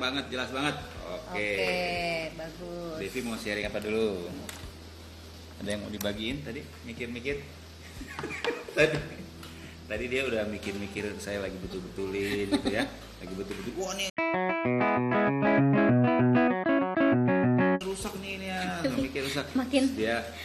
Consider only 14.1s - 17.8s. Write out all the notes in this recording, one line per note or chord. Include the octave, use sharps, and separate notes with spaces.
E4
F#3
E4
B2
G#3 B3 E4
B2
G#3 B3 E4
C#3
G#3 C#4 E4
C#3
G#3 C#4 E4
B2
B3 E4
B2
B3 E4
F#3
C#4 E4
F#3
C#4 E4
B2
F#3 C#4
B2
F#3 C#4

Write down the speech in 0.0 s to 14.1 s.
banget, jelas banget Oke Oke, bagus. Devi mau sharing apa dulu? Ada yang mau dibagiin tadi? Mikir-mikir? tadi Tadi dia udah mikir-mikir saya lagi betul-betulin gitu ya Lagi betul-betul, wah nih